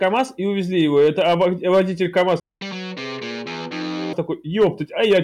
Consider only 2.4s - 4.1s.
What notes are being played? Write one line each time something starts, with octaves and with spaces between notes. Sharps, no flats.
G3
F#3 B4
C3 G#4
A#2 F4
E2 B4
F2 D#4
G4